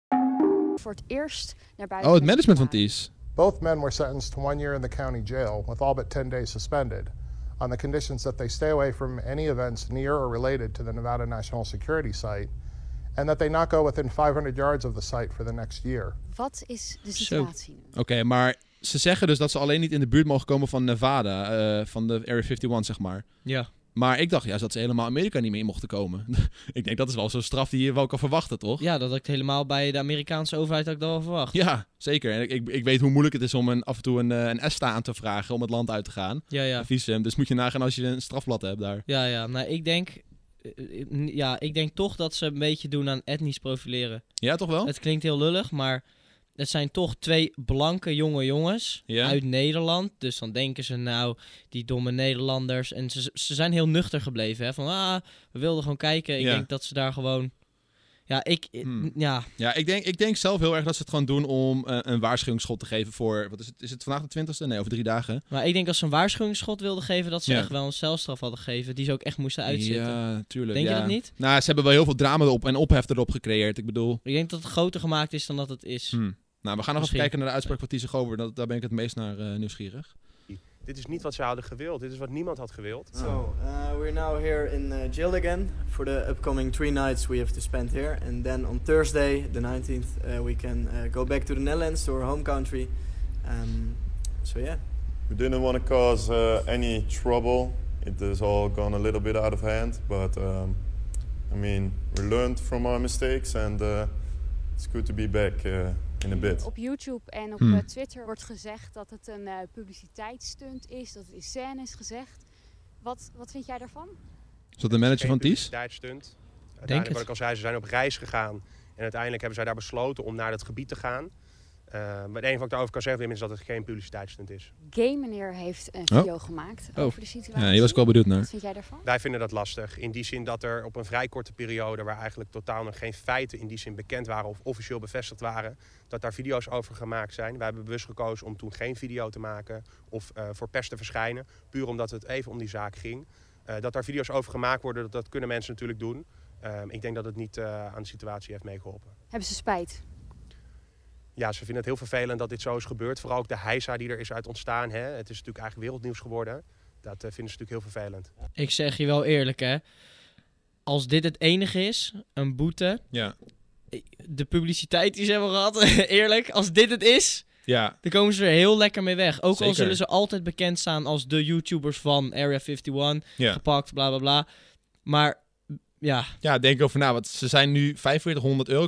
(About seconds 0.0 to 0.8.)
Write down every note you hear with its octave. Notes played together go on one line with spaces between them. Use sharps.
C4 F#5 G#5
D#4 G4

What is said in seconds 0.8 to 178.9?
voor het eerst naar buiten. Oh, het management van. Ties. Both men were sentenced to one year in the county jail with all but 10 days suspended on the conditions that they stay away from any events near or related to the Nevada National Security Site and that they not go within 500 yards of the site for the next year. Wat is de situatie nu? Oké, maar ze zeggen dus dat ze alleen niet in de buurt mogen komen van Nevada, eh, van de Area 51, zeg maar. Ja. Maar ik dacht juist dat ze helemaal Amerika niet meer in mochten komen. ik denk dat is wel zo'n straf die je wel kan verwachten, toch? ja, dat had ik helemaal bij de Amerikaanse overheid had ik dat wel verwacht. Ja, zeker. En ik, ik, ik weet hoe moeilijk het is om een, af en toe een, eh, een ESTA aan te vragen om het land uit te gaan. Ja, ja. Een visum. Dus moet je nagaan als je een strafblad hebt daar. Ja, ja. Nou, ik denk... eh, eh, Ja, ik denk toch dat ze een beetje doen aan etnisch profileren. Ja, toch wel? Het klinkt heel lullig, maar het zijn toch twee blanke jonge jongens Ja. uit Nederland. Dus dan denken ze nou, die domme Nederlanders. En ze, ze zijn heel nuchter gebleven. Hè? Van, ah, we wilden gewoon kijken. Ik Ja. denk dat ze daar gewoon... Ja, ik... Hmm. Ja, Ja, ik denk, ik denk zelf heel erg dat ze het gewoon doen om eh, een waarschuwingsschot te geven voor... Wat is het? Is het vandaag de 20ste? Nee, over drie dagen. maar ik denk als ze een waarschuwingsschot wilden geven... dat ze Ja. echt wel een celstraf hadden gegeven. Die ze ook echt moesten uitzitten. Ja, tuurlijk. Denk je ja. dat niet? Nou, ze hebben wel heel veel drama erop en ophef erop gecreëerd. Ik bedoel... Ik denk dat het groter gemaakt is dan dat het is. Hmm. Nou, we gaan nog even Misschien. kijken naar de uitspraak van Ties Gover. Dat, daar ben ik het meest naar eh, nieuwsgierig. Dit is niet wat ze hadden gewild. Dit is wat niemand had gewild. So uh, we're now here in uh, jail again for the upcoming three nights we have to spend here, and then on Thursday, the 19th, uh, we can uh, go back to the Netherlands to our home country. Um, so yeah. We didn't want to cause uh, any trouble. It is all gone a little bit out of hand. But um, I mean, we learned from our mistakes, and uh, it's good to be back uh, in a bit. Op YouTube en op Hmm. eh, Twitter wordt gezegd dat het een eh, publiciteitsstunt is, dat het in scène is gezegd. Wat, wat vind jij daarvan? Is dat de manager van Ties? publiciteitsstunt. Uiteindelijk, het. wat ik al zei, ze zijn op reis gegaan. En uiteindelijk hebben zij daar besloten om naar het gebied te gaan. Uh, maar het enige wat ik daarover kan zeggen is dat het geen publiciteitsstunt is. Gay meneer heeft een Oh. video gemaakt Oh. over de situatie. Ja, hier was ik wel benieuwd naar. Wat vind jij daarvan? Wij vinden dat lastig. In die zin dat er op een vrij korte periode, waar eigenlijk totaal nog geen feiten in die zin bekend waren of officieel bevestigd waren, dat daar video's over gemaakt zijn. Wij hebben bewust gekozen om toen geen video te maken of eh, voor pers te verschijnen. Puur omdat het even om die zaak ging. Eh, dat daar video's over gemaakt worden, dat, dat kunnen mensen natuurlijk doen. Ehm, ik denk dat het niet eh, aan de situatie heeft meegeholpen. Hebben ze spijt? Ja, ze vinden het heel vervelend dat dit zo is gebeurd. Vooral ook de heisa die er is uit ontstaan. Hè. Het is natuurlijk eigenlijk wereldnieuws geworden. Dat eh, vinden ze natuurlijk heel vervelend. Ik zeg je wel eerlijk, hè. Als dit het enige is, een boete... Ja. De publiciteit die ze hebben gehad, eerlijk. Als dit het is, Ja, dan komen ze er heel lekker mee weg. Ook al zullen ze altijd bekend staan als de YouTubers van Area 51. ja. Gepakt, bla bla bla. Maar, ja, ja, denk over na. Want ze zijn nu 4500 euro